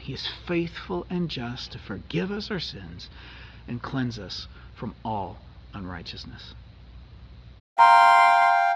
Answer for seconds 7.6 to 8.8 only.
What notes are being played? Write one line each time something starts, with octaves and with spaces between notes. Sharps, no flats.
F5 G5 A#5 C6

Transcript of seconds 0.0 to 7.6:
He is faithful and just to forgive us our sins and cleanse us from all unrighteousness.